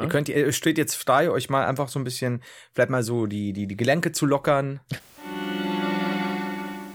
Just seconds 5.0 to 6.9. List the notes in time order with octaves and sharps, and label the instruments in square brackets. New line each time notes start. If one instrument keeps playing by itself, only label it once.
[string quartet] F3 G3 C#4 D4 F#4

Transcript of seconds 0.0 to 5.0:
Ihr könnt, ihr steht jetzt frei, euch mal einfach so ein bisschen, vielleicht mal so die, die, die Gelenke zu lockern,